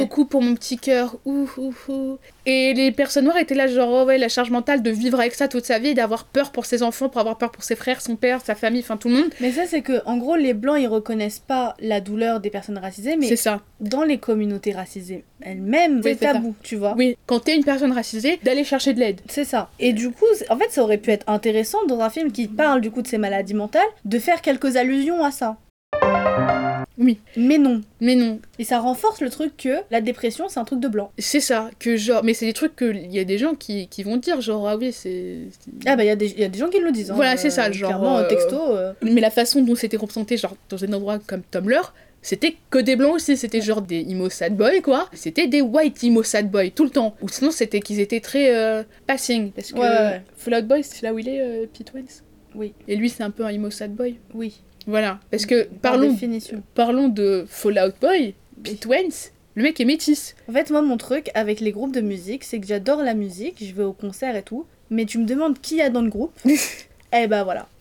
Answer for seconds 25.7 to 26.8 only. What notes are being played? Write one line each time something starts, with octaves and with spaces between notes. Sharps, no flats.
D5
G3 C5
F5
D#5
C3
F5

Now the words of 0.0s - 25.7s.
beaucoup pour mon petit cœur, ouh ouh ouh. Et les personnes noires étaient là genre oh ouais la charge mentale de vivre avec ça toute sa vie, d'avoir peur pour ses enfants, pour avoir peur pour ses frères, son père, sa famille, enfin tout le monde. Mais ça, c'est que, en gros, les blancs, ils reconnaissent pas la douleur des personnes racisées, mais C'est ça. dans les communautés racisées elles-mêmes, c'est ça. tabou, tu vois. Oui, quand t'es une personne racisée, d'aller chercher de l'aide. C'est ça. Et du coup, en fait, ça aurait pu être intéressant dans un film qui parle du coup de ces maladies mentales, de faire quelques allusions à ça.